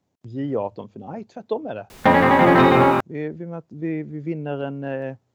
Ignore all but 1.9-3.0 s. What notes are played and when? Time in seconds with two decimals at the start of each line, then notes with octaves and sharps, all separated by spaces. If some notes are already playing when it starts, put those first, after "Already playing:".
2.06 F2 C4
2.14 C#4
2.22 C3 C4
2.31 C#4
2.39 F3 C4
2.47 C#4
2.55 C3 C4
2.64 C#4
2.72 C4
2.75 C3
2.80 C#4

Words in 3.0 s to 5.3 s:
Vi, vi, vi, vi vinner en, eh,